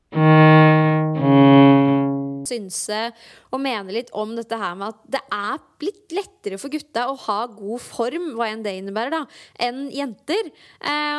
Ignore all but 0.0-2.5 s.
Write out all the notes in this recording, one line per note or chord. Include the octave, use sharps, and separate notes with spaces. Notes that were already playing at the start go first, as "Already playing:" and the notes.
D#3
C#3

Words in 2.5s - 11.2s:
synse og mene litt om dette her med at det er litt lettere for gutta å ha god form, hva enn det innebærer, da, enn jenter. Eh,